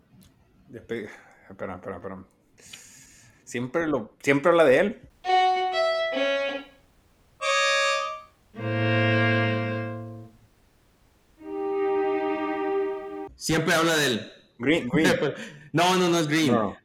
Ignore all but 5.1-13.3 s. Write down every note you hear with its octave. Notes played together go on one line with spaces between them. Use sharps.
F#4
E5
C#4
C#5 D#5 D6
A2 A#3 C5
D#4 G4